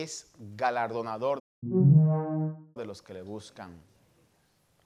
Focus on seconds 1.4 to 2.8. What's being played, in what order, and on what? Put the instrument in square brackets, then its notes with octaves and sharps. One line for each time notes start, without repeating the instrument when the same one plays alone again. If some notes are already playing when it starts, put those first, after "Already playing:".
[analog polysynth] A#2
F#3
C#3
D#3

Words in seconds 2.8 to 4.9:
de los que le buscan.